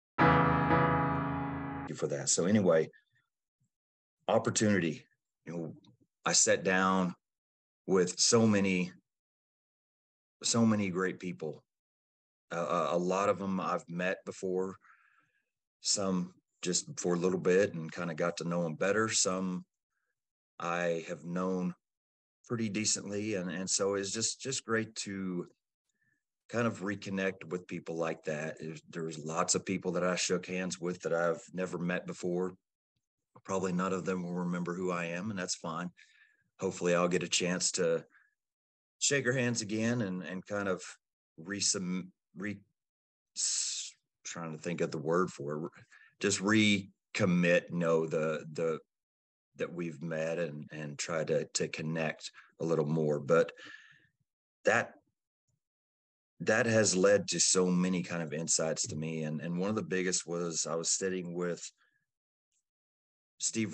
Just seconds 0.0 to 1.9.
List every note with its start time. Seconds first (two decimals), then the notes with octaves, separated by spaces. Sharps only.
0.18 F1 E2 C#3 E3
0.70 C#3 E3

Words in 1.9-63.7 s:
you for that. So anyway opportunity. You know i sat down with so many so many great people. Uh, a lot of them i've met before. Some just for a little bit and kind of got to know them better. Some I have known pretty decently, and and so it's just just great to kind of reconnect with people like that. There's lots of people that I shook hands with that I've never met before. Probably none of them will remember who I am, and that's fine. hopefully I'll get a chance to shake her hands again and and kind of re re trying to think of the word for it, just recommit know the the that we've met and and try to to connect a little more. But that that has led to so many kind of insights to me. And and one of the biggest was i was sitting with steve